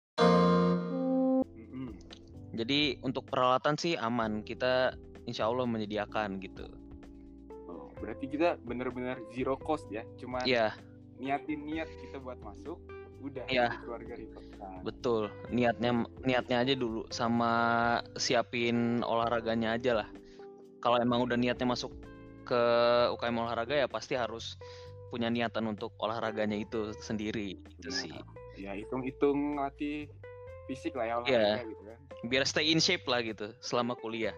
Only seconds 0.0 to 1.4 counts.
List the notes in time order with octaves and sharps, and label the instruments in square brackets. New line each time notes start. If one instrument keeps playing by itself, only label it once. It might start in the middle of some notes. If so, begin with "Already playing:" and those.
[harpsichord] F2 F3 A#3 D#4
[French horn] C4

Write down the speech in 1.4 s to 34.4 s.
Jadi untuk peralatan sih aman kita insya Allah menyediakan gitu. Oh, berarti kita bener-bener zero cost ya cuma ya niatin niat kita buat masuk udah Iya. jadi keluarga Riverside Betul, niatnya niatnya aja dulu sama siapin olahraganya aja lah. Kalau emang udah niatnya masuk ke UKM olahraga ya pasti harus punya niatan untuk olahraganya itu sendiri itu Nah, sih. ya hitung-hitung latih fisik lah ya Iya. olahraga gitu kan Biar stay in shape lah gitu selama kuliah.